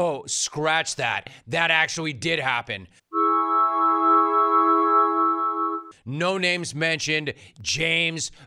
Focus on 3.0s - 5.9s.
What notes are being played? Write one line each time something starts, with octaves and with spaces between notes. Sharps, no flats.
E4 G#4 C#6 E6